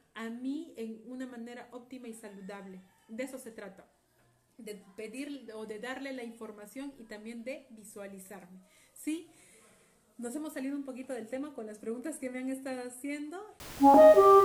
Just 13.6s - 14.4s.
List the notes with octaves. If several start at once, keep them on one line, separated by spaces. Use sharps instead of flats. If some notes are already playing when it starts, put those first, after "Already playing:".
C#4
D#5
G4